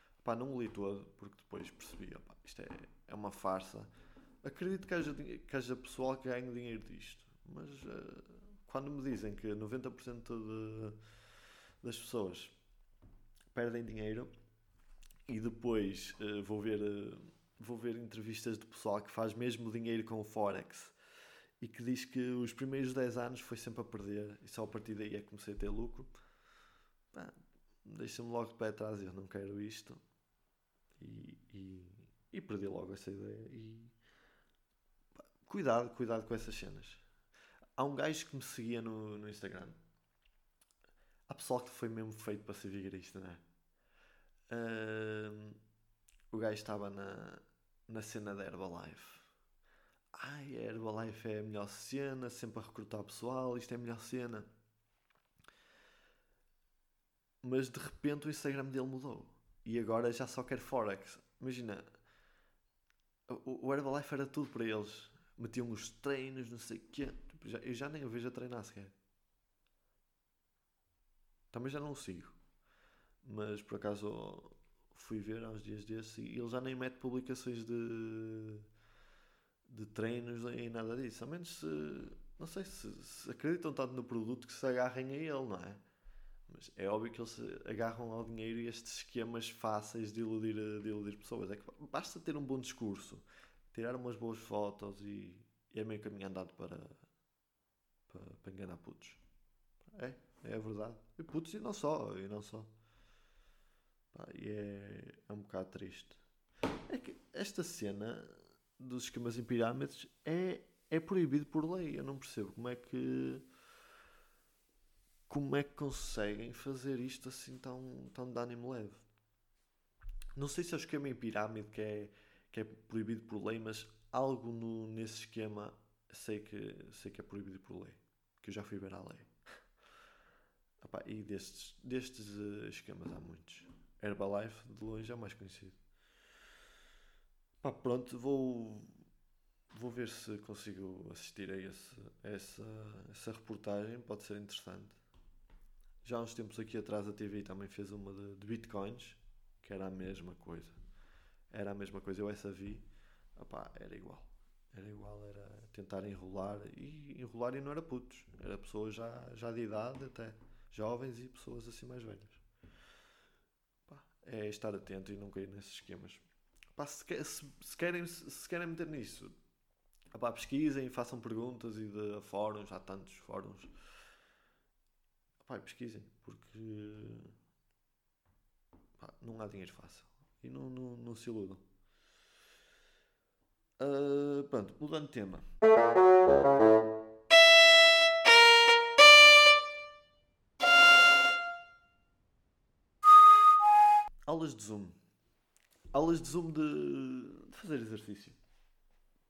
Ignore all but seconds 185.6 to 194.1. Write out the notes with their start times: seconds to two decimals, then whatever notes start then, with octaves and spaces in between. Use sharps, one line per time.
185.63 A3
185.76 A#2
185.95 F#3
186.27 C#2
186.44 C#3
186.59 A2
187.31 E5
188.25 A#4
188.98 D5
190.64 F5
193.05 D#6
193.61 G#5